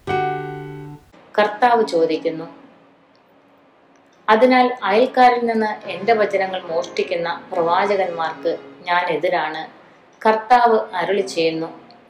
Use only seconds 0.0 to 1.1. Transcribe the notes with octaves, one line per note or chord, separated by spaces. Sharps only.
D3 F#4 G4 F#5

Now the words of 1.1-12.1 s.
കർത്താവ് ചോദിക്കുന്നു. അതിനാൽ അയൽക്കാരിൽ നിന്ന് എന്റെ വചനങ്ങൾ മോഷ്ടിക്കുന്ന പ്രവാചകന്മാർക്ക് ഞാൻ എതിരാണ്. കർത്താവ് അരുളി ചെയ്യുന്നു.